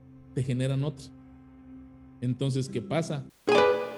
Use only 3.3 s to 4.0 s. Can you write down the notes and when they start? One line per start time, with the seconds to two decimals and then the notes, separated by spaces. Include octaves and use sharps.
3.49 G#4
3.52 G#5
3.55 D5
3.58 B4